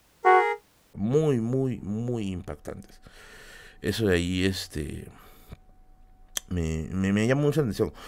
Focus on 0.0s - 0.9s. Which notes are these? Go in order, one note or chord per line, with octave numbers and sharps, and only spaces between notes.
F#4 G#4 A#4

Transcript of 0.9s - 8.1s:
Muy, muy, muy impactantes. Eso de ahí, este me, me, llama mucha atención.